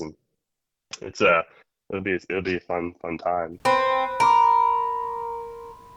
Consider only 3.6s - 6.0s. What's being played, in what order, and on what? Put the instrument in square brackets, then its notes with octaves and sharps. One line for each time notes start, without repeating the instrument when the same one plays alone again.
[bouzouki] C4 [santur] B4
[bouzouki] A#4 [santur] B5 C6 D6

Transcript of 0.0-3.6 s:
And it's a it'll be it'll be a fun fun time.